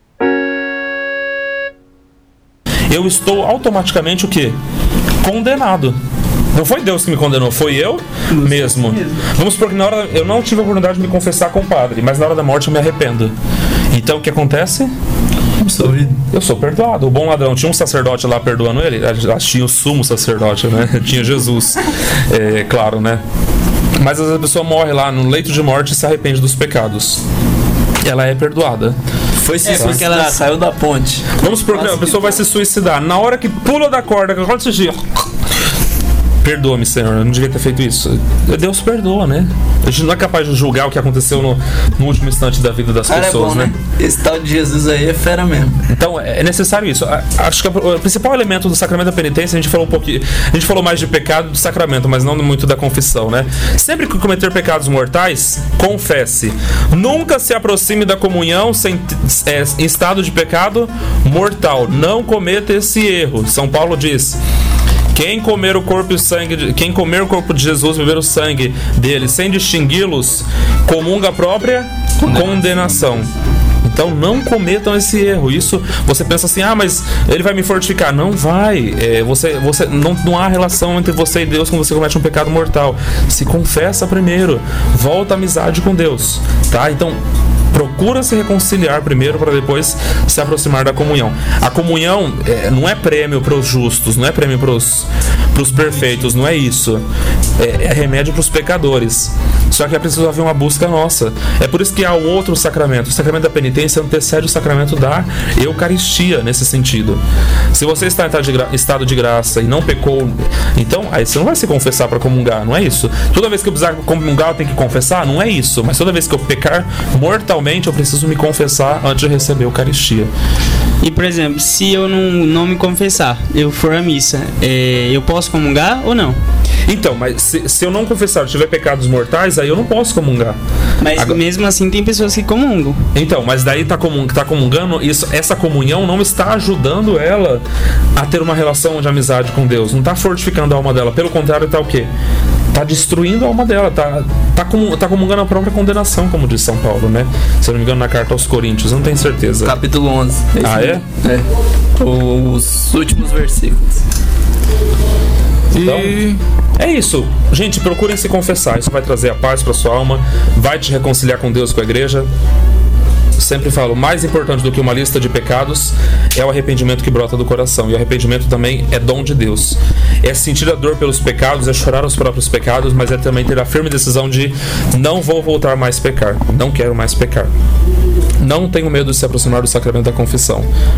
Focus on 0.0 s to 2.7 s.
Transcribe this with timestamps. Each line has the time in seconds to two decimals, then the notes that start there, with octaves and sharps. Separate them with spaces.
0.20 C#4 F#4 A#4 C#5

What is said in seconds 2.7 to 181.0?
eu estou automaticamente o quê? Condenado. Não foi Deus que me condenou, foi eu mesmo. Vamos supor que na hora eu não tive a oportunidade de me confessar com o padre, mas na hora da morte eu me arrependo. Então o que acontece? Absolvido. Eu sou perdoado. O bom ladrão tinha um sacerdote lá perdoando ele. Acho que tinha o sumo sacerdote, né? Tinha Jesus. É claro, né? Mas às vezes a pessoa morre lá no leito de morte e se arrepende dos pecados. Ela é perdoada. Foi se É, porque suicidar, ela- caiu da ponte. Vamos supor que a pessoa vai se suicidar. Na hora que pula da corda, que acontece Perdoa-me, Senhor, eu não devia ter feito isso. Deus perdoa, né? A gente não é capaz de julgar o que aconteceu no, no último instante da vida das Cara, é pessoas, bom, né? Esse tal de Jesus aí é fera mesmo. Então é necessário isso. Acho que o principal elemento do sacramento da penitência, a gente falou um pouquinho. A gente falou mais de pecado do sacramento, mas não muito da confissão, né? Sempre que cometer pecados mortais, confesse. Nunca se aproxime da comunhão sem, é, em estado de pecado mortal. Não cometa esse erro. São Paulo diz. Quem comer o corpo e sangue, de, quem comer o corpo de Jesus, beber o sangue dele, sem distingui-los, comunga a própria condenação. Então não cometam esse erro. Isso você pensa assim, ah, mas ele vai me fortificar. Não vai. É, você, você não, não há relação entre você e Deus quando você comete um pecado mortal. Se confessa primeiro, volta à amizade com Deus, tá? Então procura se reconciliar primeiro para depois se aproximar da comunhão. A comunhão é, não é prêmio para os justos, não é prêmio para os perfeitos, não é isso. É, é remédio para os pecadores. Só que é preciso haver uma busca nossa. É por isso que há outro sacramento. O sacramento da penitência antecede o sacramento da Eucaristia, nesse sentido. Se você está em estado de graça e não pecou, então aí você não vai se confessar para comungar, não é isso. Toda vez que eu precisar comungar, eu tenho que confessar, não é isso. Mas toda vez que eu pecar mortalmente, eu preciso me confessar antes de receber a Eucaristia. E, por exemplo, se eu não, não me confessar, eu for à missa, é, eu posso comungar ou não? Então, mas se, se eu não confessar, eu tiver pecados mortais, aí eu não posso comungar. Mas Agora- mesmo assim tem pessoas que comungam. Então, mas daí tá, comun, tá comungando, isso, essa comunhão não está ajudando ela a ter uma relação de amizade com Deus. Não tá fortificando a alma dela. Pelo contrário, tá o quê? Tá destruindo a alma dela, tá, tá, comu- tá comungando a própria condenação, como diz São Paulo, né? Se eu não me engano, na carta aos Coríntios, não tenho certeza. Capítulo 11. Esse Ah, é? mesmo. É. Os últimos versículos. E É isso. Gente, procurem se confessar. Isso vai trazer a paz para sua alma, vai te reconciliar com Deus, com a igreja. Sempre falo, mais importante do que uma lista de pecados é o arrependimento que brota do coração. E o arrependimento também é dom de Deus. É sentir a dor pelos pecados, é chorar os próprios pecados, mas é também ter a firme decisão de não vou voltar mais a pecar, não quero mais pecar. Não tenho medo de se aproximar do sacramento da confissão.